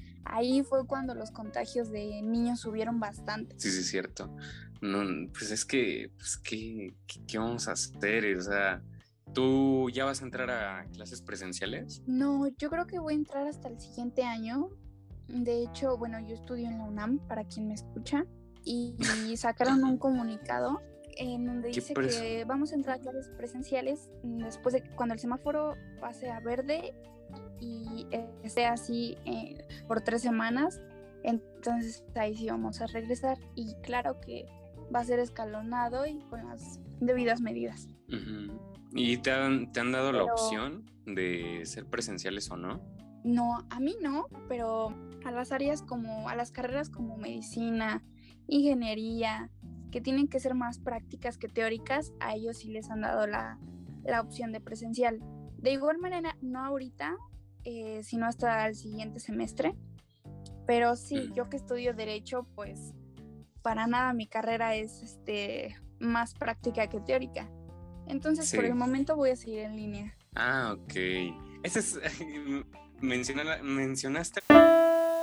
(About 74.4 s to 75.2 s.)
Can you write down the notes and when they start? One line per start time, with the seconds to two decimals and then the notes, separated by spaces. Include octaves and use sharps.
74.50 D4
74.54 E4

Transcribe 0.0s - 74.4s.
Ahí fue cuando los contagios de niños subieron bastante. Sí, sí, es cierto. No, pues es que, pues, ¿qué, qué, qué vamos a hacer? O sea, ¿Tú ya vas a entrar a clases presenciales? No, yo creo que voy a entrar hasta el siguiente año. De hecho, bueno, yo estudio en la UNAM, para quien me escucha, y sacaron un comunicado en donde dice que vamos a entrar a clases presenciales después de cuando el semáforo pase a verde y esté así eh, por tres semanas. Entonces ahí sí vamos a regresar y claro que va a ser escalonado y con las debidas medidas. ¿Y te han, te han dado la opción de ser presenciales o no? No, a mí no, pero a las áreas como, a las carreras como medicina, ingeniería, que tienen que ser más prácticas que teóricas, a ellos sí les han dado la, opción de presencial. De igual manera, no ahorita, eh, sino hasta el siguiente semestre. Pero sí, yo que estudio derecho, pues para nada mi carrera es este, más práctica que teórica. Entonces, por el momento voy a seguir en línea. Ah, ok. Ese es, mencionaste